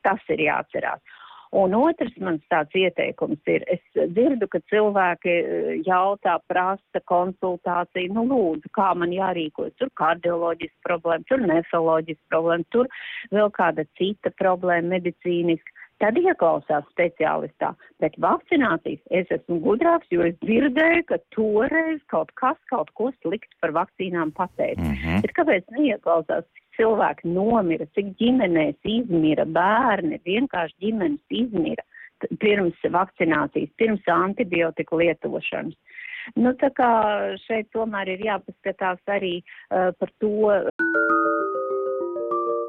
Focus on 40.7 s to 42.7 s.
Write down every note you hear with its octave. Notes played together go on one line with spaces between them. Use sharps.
E4 F#6
A4 D5 F6
E4 D#6
A4 D5
G4
C5
G4
C5
F4
A#4 D5
F4 D6
A#4 D5